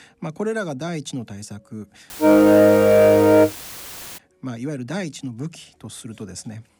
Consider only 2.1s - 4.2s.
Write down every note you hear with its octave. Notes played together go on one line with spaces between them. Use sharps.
G#2 D#4 A#4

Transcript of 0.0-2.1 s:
まあ、これらが第一の対策、